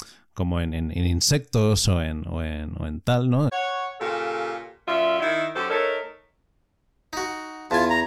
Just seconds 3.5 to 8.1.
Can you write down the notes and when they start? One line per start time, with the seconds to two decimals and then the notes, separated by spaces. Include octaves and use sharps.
3.52 C#5 F#5
4.00 A#2 C#3 G4 A4
4.88 F#2 A#2 F4 E5
5.20 D#3 E4
5.55 F#2 G4 A4 C5
5.70 A3 D#4 A4 A#4 C#5
7.13 D#4 F#4
7.71 E2 F4 G#5 A5
7.90 A#5